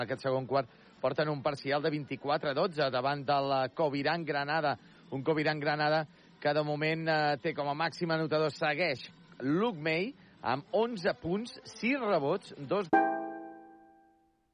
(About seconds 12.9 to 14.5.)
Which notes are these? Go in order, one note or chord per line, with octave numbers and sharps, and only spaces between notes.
E4 G#4 G5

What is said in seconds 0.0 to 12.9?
aquest segon quart porten un parcial de 24-12 davant del Coviran Granada. Un Coviran Granada que de moment eh, té com a màxim anotador segueix Luke May amb 11 punts, 6 rebots, dos